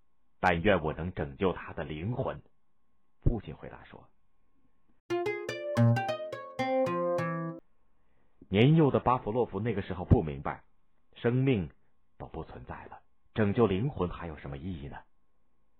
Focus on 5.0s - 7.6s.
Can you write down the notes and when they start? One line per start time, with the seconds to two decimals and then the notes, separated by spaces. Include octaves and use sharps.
5.10 F4
5.26 G#4
5.49 D5
5.77 A#2
5.96 G4
6.08 D#5
6.33 C#5
6.59 C4
6.86 F3
7.18 E3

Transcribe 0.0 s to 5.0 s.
但愿我能拯救她的灵魂。”父亲回答说。